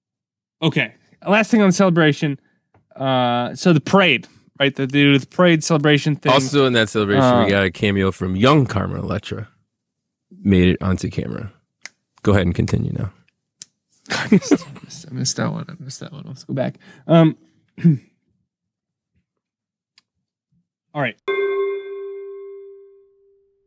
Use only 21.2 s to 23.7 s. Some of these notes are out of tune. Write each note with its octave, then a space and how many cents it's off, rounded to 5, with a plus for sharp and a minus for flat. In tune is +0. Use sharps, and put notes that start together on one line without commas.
G4 +15